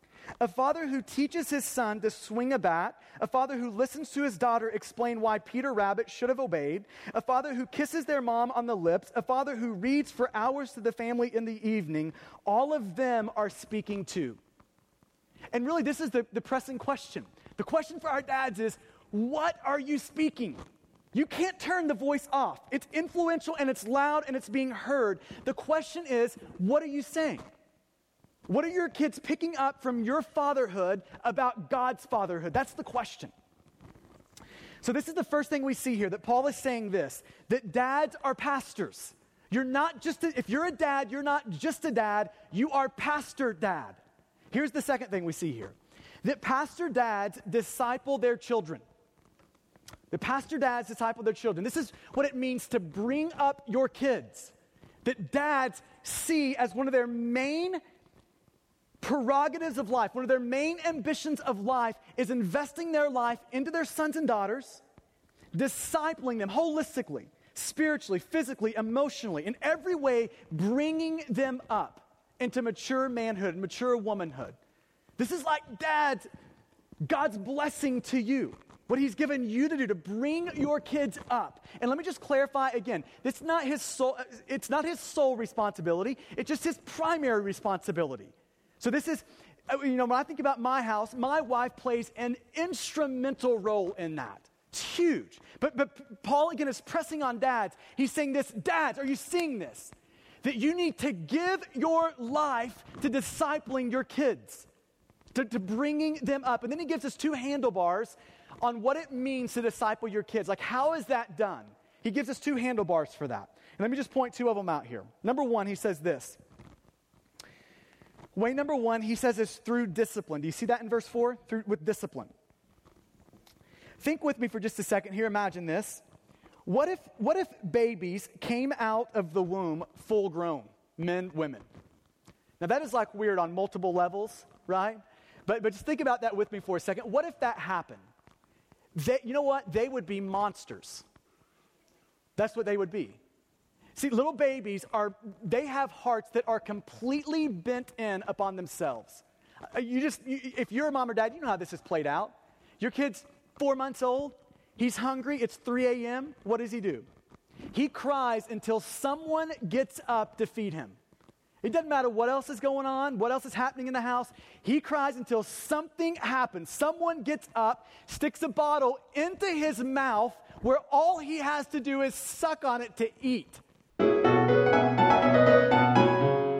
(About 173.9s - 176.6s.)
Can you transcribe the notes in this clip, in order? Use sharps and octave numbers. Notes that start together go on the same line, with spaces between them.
F#3 E4 G#4
B2 F#4 A4
C#4 G#4 B4
F#5
B2 E5 G#5
F#3 F#5 A5
E5 G#5
B2 C#5 E5
B4 D#5
C#4 B4 D#5
B2 F#5 A5
F#3 G#5 B5
C#3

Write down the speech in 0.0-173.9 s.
A father who teaches his son to swing a bat, a father who listens to his daughter explain why Peter Rabbit should have obeyed, a father who kisses their mom on the lips, a father who reads for hours to the family in the evening, all of them are speaking too. And really, this is the, the pressing question. The question for our dads is what are you speaking? You can't turn the voice off. It's influential and it's loud and it's being heard. The question is, what are you saying? What are your kids picking up from your fatherhood about God's fatherhood? That's the question. So, this is the first thing we see here that Paul is saying this that dads are pastors. You're not just, a, if you're a dad, you're not just a dad, you are pastor dad. Here's the second thing we see here that pastor dads disciple their children. The pastor dads disciple their children. This is what it means to bring up your kids. That dads see as one of their main prerogatives of life, one of their main ambitions of life is investing their life into their sons and daughters, discipling them holistically, spiritually, physically, emotionally, in every way, bringing them up into mature manhood, mature womanhood. This is like dads, God's blessing to you what he's given you to do to bring your kids up. And let me just clarify again. It's not his sole, it's not his sole responsibility. It's just his primary responsibility. So this is, uh, you know, when I think about my house, my wife plays an instrumental role in that. It's huge. But, but Paul again is pressing on dads. He's saying this, dads, are you seeing this? That you need to give your life to discipling your kids, to, to bringing them up. And then he gives us two handlebars on what it means to disciple your kids. Like, how is that done? He gives us two handlebars for that. And let me just point two of them out here. Number one, he says this. Way number one, he says is through discipline. Do you see that in verse four? Through with discipline. Think with me for just a second here. Imagine this. What if, what if babies came out of the womb full grown, men, women? Now, that is like weird on multiple levels, right? But, but just think about that with me for a second. What if that happened? They, you know what? They would be monsters. That's what they would be. See, little babies are, they have hearts that are completely bent in upon themselves. Uh, you just, you, if you're a mom or dad, you know how this is played out. Your kid's four months old, he's hungry, it's 3 a.m. What does he do? He cries until someone gets up to feed him. It doesn't matter what else is going on, what else is happening in the house. He cries until something happens. Someone gets up, sticks a bottle into his mouth where all he has to do is suck on it to eat.